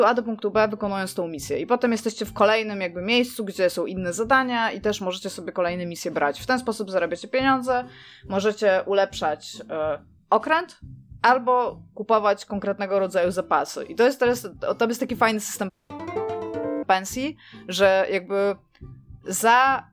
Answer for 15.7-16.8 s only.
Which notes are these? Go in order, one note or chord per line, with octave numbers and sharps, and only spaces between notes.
D4
E4
F4
G4 A4
F4
E4
D4 A#4
C5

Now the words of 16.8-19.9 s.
pensji, że jakby za